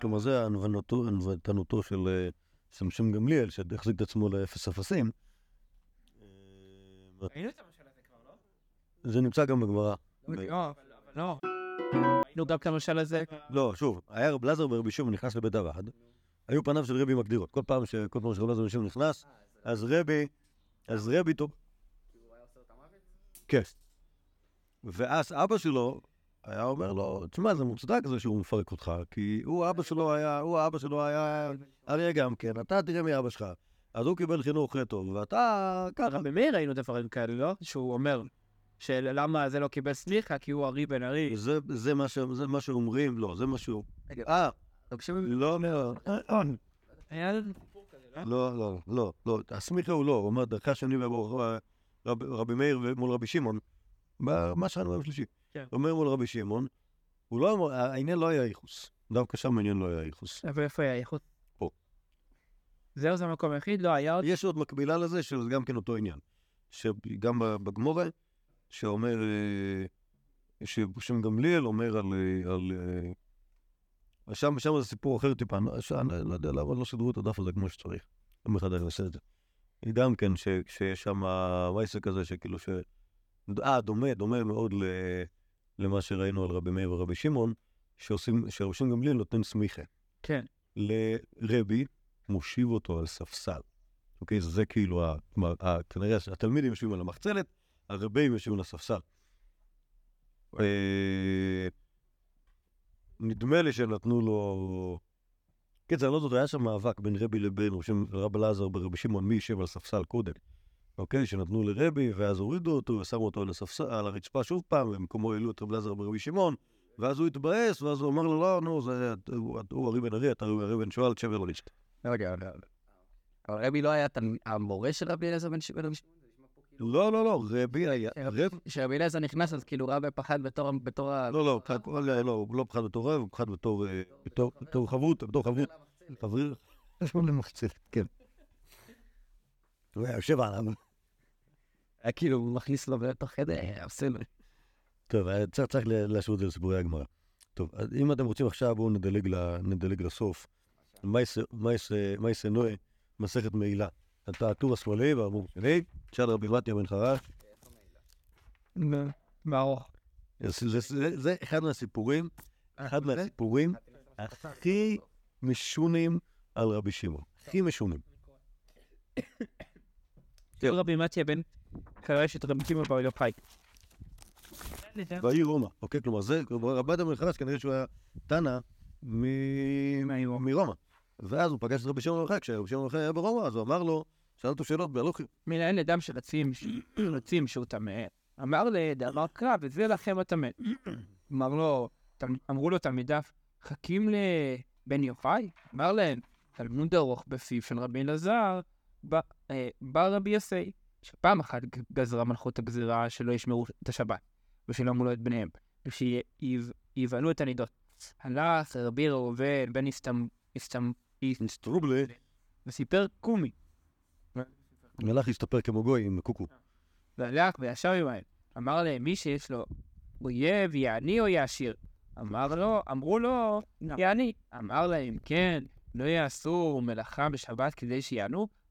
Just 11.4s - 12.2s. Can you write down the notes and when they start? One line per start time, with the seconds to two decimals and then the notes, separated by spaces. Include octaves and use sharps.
11.43 F#4 E6 F#6 D#7
11.78 F4 B4
11.91 C3 B3 C#4 D4 E4 D7
12.03 B5 C#6 G6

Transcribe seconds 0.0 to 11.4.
כלומר, זה ענוותנותו של אה, של שם גמליאל, שהחזיק את עצמו לאפס אפסים. אה, ראינו את המשל הזה כבר, לא? זה נמצא גם בגמרא. לא, אבל לא,